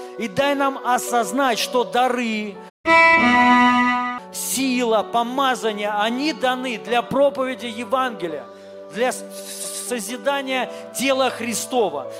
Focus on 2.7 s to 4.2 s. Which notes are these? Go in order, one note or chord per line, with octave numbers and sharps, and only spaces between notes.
E4
B3